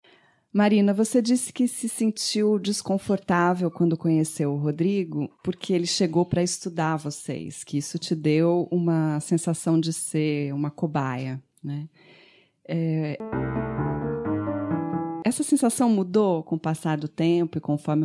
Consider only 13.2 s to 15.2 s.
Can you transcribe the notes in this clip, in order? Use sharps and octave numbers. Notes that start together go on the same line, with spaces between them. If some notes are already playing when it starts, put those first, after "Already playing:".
Already playing: A3
C2
A3
D2
A#3
G#2
D4
E3
E3